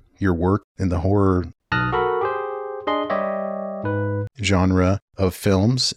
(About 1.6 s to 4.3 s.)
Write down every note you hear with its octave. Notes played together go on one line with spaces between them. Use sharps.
B1 A5 D#6 F6 F#6 A#6
F#4 A4 A#4 B5
G4 G#4 C5
D4 G#4 D#5 C6
G3 G4 C#5 D#5 E5
G#2 B4